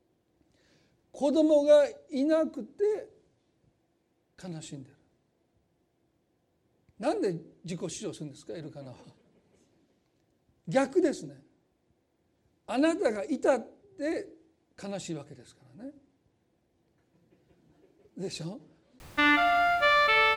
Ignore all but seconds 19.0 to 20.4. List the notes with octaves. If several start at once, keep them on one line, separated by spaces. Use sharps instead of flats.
D4
F5
D5
A4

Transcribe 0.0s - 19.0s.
子供がいなくて悲しんでる。なんで自己主張するんですかエルカナは逆ですね。あなたがいたって悲しいわけですからね。でしょ？